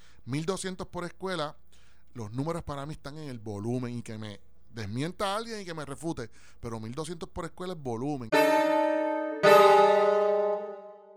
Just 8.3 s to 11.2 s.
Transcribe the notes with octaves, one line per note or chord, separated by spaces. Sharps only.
D4 D#4 A4
G3 G#3 A4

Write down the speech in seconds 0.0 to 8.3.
1200 por escuela, los números para mí están en el volumen y que me desmienta alguien y que me refute, pero 1200 por escuela es volumen.